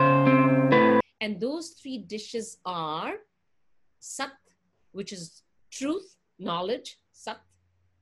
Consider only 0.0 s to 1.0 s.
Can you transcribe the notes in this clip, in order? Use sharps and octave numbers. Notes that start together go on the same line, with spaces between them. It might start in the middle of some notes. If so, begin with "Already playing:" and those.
Already playing: C#3 C5
C4
A2 B4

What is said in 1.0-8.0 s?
And those three dishes are Sat, which is truth, knowledge, Sat,